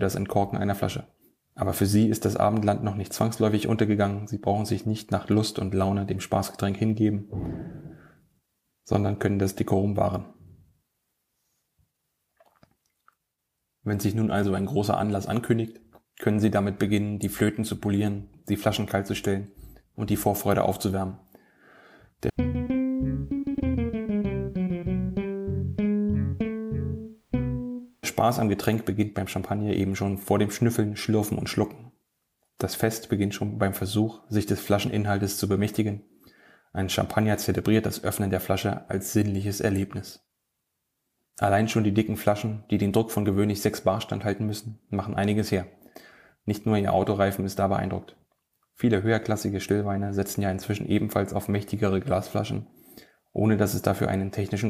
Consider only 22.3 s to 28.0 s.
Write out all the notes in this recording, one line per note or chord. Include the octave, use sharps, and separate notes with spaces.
E2 C#3 B3
B3
C4
C#2 C#3
C#4
C#4
C#4
E2 B2 C4
A#3
A3
G#3
C#2 C3 G3
F#3
F3
C#2 B2 F#3
G3
F#2 C#3
G#3
F#2 C#3
A3
F2 C#3
C2 C3 B3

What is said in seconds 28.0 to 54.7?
Spaß am Getränk beginnt beim Champagner eben schon vor dem Schnüffeln, Schlürfen und Schlucken. Das Fest beginnt schon beim Versuch, sich des Flascheninhaltes zu bemächtigen ein Champagner zelebriert das Öffnen der Flasche als sinnliches Erlebnis. Allein schon die dicken Flaschen, die den Druck von gewöhnlich 6 Bar standhalten müssen, machen einiges her. Nicht nur ihr Autoreifen ist da beeindruckt. Viele höherklassige Stillweine setzen ja inzwischen ebenfalls auf mächtigere Glasflaschen, ohne dass es dafür einen technischen